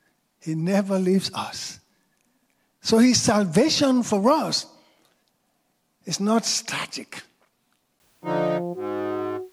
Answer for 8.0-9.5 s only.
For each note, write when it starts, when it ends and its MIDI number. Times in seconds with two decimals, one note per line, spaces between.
8.25 8.57 50
8.25 8.71 53
8.25 8.57 63
8.76 9.36 44
8.76 9.44 66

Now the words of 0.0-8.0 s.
He never leaves us. So his salvation for us is not static,